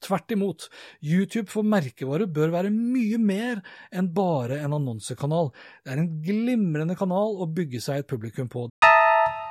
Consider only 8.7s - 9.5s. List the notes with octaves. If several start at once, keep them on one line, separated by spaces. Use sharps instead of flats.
E5 A5 A#5 D#6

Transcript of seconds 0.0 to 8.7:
Tvert imot, YouTube for merkevare bør være mye mer enn bare en annonsekanal. Det er en glimrende kanal å bygge seg et publikum på.